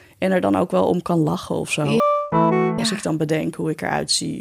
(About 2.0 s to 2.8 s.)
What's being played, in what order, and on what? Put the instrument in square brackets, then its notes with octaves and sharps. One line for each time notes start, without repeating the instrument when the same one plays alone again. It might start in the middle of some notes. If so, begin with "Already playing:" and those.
Already playing: [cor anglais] D5
[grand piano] E3 A3 [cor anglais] E4
[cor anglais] F#4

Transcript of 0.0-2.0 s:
En er dan ook wel om kan lachen of zo.